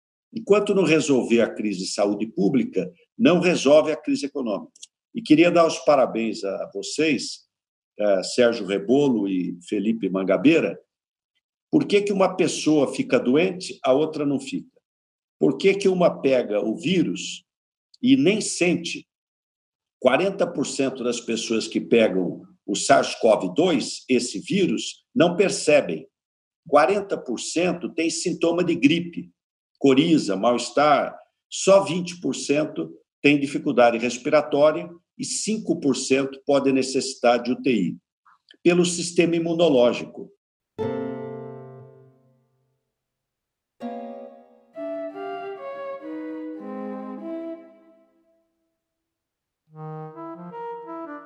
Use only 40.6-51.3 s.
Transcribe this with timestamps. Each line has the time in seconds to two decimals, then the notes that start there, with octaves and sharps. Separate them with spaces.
40.79 C3 A#3 A4
43.80 A#3 B3 C#4 G4 C#5 D#5
44.75 D4 E5
45.12 G4 F5
45.59 C#5
46.02 D#4 B4
46.57 G#3 C4
47.21 E4
49.70 D#3
50.14 E4
50.36 F3
50.52 A#4
50.85 E4
51.07 D4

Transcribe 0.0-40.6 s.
Enquanto não resolver a crise de saúde pública, não resolve a crise econômica. E queria dar os parabéns a vocês uh, Sérgio Rebolo e Felipe Mangabeira, por que, que uma pessoa fica doente, a outra não fica? Por que, que uma pega o vírus e nem sente? 40% das pessoas que pegam o SARS-CoV-2, esse vírus, não percebem. 40% tem sintoma de gripe, coriza, mal-estar. Só 20% tem dificuldade respiratória e 5% podem necessitar de UTI. Pelo sistema imunológico.